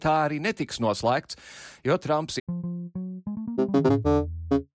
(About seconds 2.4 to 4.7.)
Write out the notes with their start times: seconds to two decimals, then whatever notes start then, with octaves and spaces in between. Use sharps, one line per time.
2.48 F3
2.64 F3
2.95 F#3
3.27 G#3
3.37 A3
3.48 A#3
3.58 C3 G#3
3.68 G3
3.74 C#3
3.79 D#3
3.84 C3
3.89 A2 C#3
4.04 E2 D3
4.51 C#3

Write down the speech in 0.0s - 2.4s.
tā arī netiks noslēgts, jo Trumps